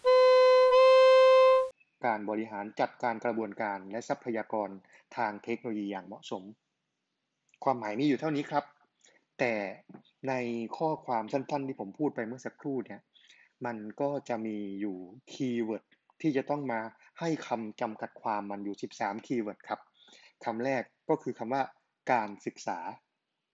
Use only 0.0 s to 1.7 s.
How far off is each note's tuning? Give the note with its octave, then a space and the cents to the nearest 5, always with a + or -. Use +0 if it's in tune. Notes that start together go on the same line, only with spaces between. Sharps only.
C5 -40
C5 -10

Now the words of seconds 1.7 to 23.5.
การบริหารจัดการกระบวนการและทรัพยากรทางเทคโนโลยีอย่างเหมาะสมความหมายมีอยู่เท่านี้ครับแต่ในข้อความสั้นๆที่ผมพูดไปเมื่อสักครู่เนี่ยมันก็จะมีอยู่ keyword ที่จะต้องมา ให้คำจำกัดความมันอยู่ 13 keyword ครับ คำแรกก็คือคำว่าการศึกษา